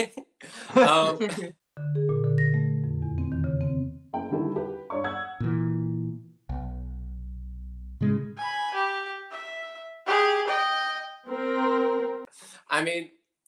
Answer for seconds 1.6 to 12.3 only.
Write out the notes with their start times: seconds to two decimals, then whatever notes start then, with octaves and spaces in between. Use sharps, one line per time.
1.77 D3
1.95 G#4
2.09 A#2
2.24 D3
2.38 A#6
2.54 A3
2.84 F2
3.02 E2
3.18 C4
3.32 D#3
3.44 C#3
3.61 C4
4.13 F#1 G5
4.31 D3 D#3 G3 E4 A4 B4
4.56 G4 B4
4.90 G2 C#5 D5 C#6
5.04 F#5 D#6 E6 G#6
5.40 A#2 E3
6.49 B1
8.01 A2 C#3 G#3
8.38 G#5 B5
8.74 G4
9.31 E5
10.06 G4 G#4
10.47 D#5 G5
11.28 C4 A#4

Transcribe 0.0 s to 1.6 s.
um,